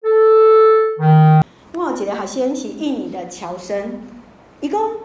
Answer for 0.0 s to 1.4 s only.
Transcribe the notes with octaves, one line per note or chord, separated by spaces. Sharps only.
A4
D#3